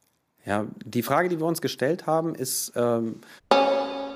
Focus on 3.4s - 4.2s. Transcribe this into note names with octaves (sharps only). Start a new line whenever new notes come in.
C#4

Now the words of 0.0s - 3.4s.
Ja, die Frage, die wir uns gestellt haben, ist, ähm,